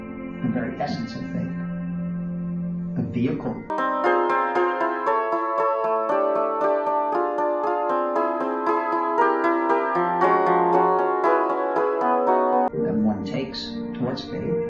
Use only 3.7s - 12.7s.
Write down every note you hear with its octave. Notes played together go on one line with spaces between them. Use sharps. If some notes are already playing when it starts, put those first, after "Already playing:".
Already playing: G3 D#4
C4
F4 G#4 C5
C4
F4 G#4 C5
E4
A4 C#5
E4
A4 C#5
A3
D4 G4
A3
D4 G4
D4
F4 G#4
D4
F4 G#4
C4
E4 G#4
C4
E4 G#4
E4
G4 A#4
E4
G4 A#4
F3
G#3 C#4 F#4
F3
G#3 C#4 F#4
C#4
E4 G#4 B4
C#4
E4 G#4 B4
B3
D#4 F#4
B3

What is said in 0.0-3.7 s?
the very essence of faith. The vehicle